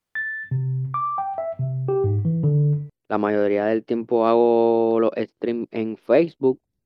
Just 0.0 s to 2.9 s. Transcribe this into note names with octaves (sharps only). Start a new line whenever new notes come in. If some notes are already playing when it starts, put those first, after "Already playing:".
A6
C3
D6
G5
E5
C3
G4
G#2
E3
D3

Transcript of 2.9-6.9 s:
la mayoría del tiempo hago los streams en Facebook